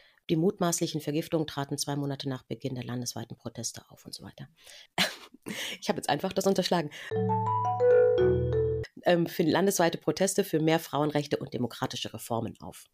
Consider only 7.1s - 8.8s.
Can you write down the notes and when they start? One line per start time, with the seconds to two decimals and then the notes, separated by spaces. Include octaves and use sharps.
7.11 A2 F#3 A4
7.29 A5
7.46 B5
7.65 F#5
7.80 B4
7.91 A4
8.18 E2 B2 F#3 F#4
8.53 A4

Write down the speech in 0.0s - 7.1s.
Die mutmaßlichen Vergiftungen traten zwei Monate nach Beginn der landesweiten Proteste auf und so weiter. ich habe jetzt einfach das unterschlagen,